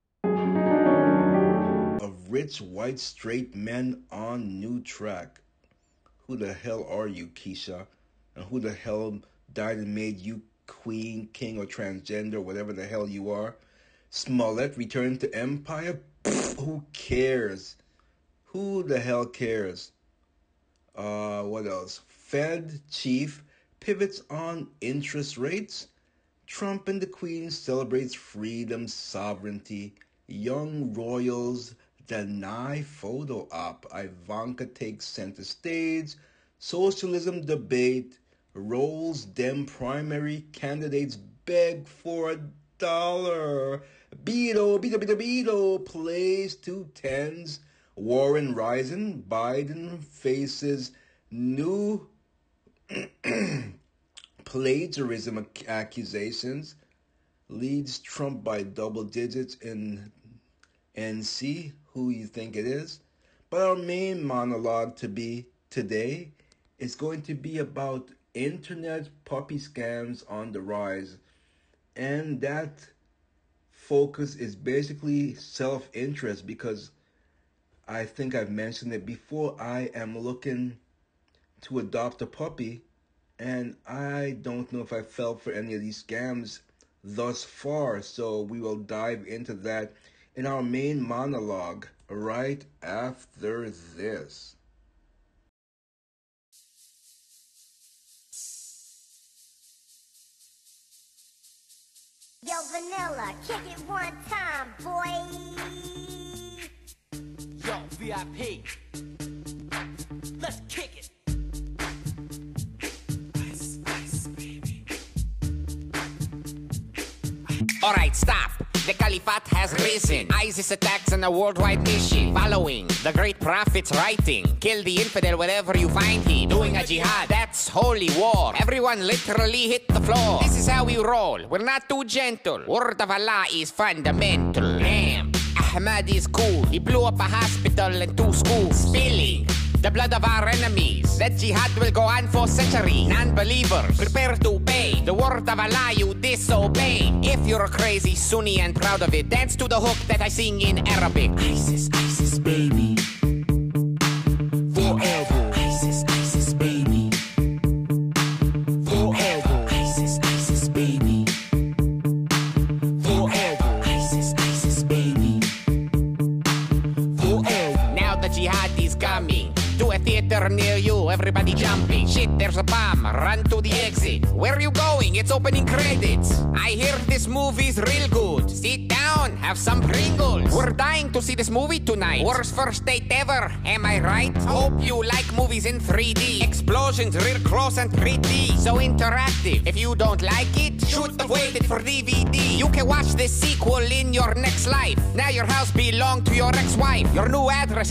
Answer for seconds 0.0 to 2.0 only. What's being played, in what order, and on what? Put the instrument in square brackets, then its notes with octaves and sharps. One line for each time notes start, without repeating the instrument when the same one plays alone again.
[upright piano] F#2 [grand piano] G#4
[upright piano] F#2
[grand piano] D#4
[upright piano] F#3 [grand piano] D#4
[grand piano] D4
[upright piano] D#3 [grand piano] C#4
[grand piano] D4
[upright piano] F#2
[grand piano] D#4
[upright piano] F#2
[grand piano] G4
[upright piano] A3
C#3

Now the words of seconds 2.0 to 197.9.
of rich white straight men on new track. Who the hell are you, Keisha? And who the hell died and made you queen, king, or transgender, whatever the hell you are? Smollett returned to Empire? Pfft, who cares? Who the hell cares? Uh, what else? Fed chief pivots on interest rates. Trump and the Queen celebrates freedom, sovereignty. Young royals deny photo op. Ivanka takes center stage. Socialism debate. Rolls Dem primary candidates beg for a dollar. Beto, Beto, Beto, Beto plays two tens. Warren rising. Biden faces new plagiarism accusations leads Trump by double digits in NC, who you think it is. But our main monologue to be today is going to be about internet puppy scams on the rise. And that focus is basically self interest because I think I've mentioned it before. I am looking to adopt a puppy, and I don't know if I fell for any of these scams thus far. So we will dive into that in our main monologue right after this. Yo, Vanilla, kick it one time, boy. Yo, VIP. Let's kick it. Alright, stop. The Caliphate has risen. ISIS attacks on a worldwide mission. Following the great prophet's writing. Kill the infidel wherever you find him. Doing a jihad, that's holy war. Everyone literally hit the floor. This is how we roll. We're not too gentle. Word of Allah is fundamental. Damn. Ahmad is cool. He blew up a hospital and two schools. Spilling the blood of our enemies. That jihad will go on for centuries. Non-believers, prepare to pay. The word of Allah you disobey. If you're a crazy Sunni and proud of it, dance to the hook that I sing in Arabic. ISIS, ISIS, baby. The exit. Where are you going? It's opening credits. I hear this movie's real good. Sit down, have some Pringles. We're dying to see this movie tonight. Worst first date ever. Am I right? Hope you like movies in 3D. Explosions real close and pretty. So interactive. If you don't like it, should have waited for DVD. You can watch this sequel in your next life. Now your house belongs to your ex-wife. Your new address